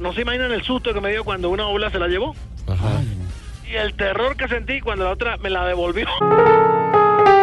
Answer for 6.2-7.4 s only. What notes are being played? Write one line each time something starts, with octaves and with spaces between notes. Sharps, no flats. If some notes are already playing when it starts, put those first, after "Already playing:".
Already playing: C#3 F3 G#4
A4
A#4
A4
G#4
G#4
G4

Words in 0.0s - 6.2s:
No se imaginan el susto que me dio cuando una ola se la llevó. Y el terror que sentí cuando la otra me la devolvió.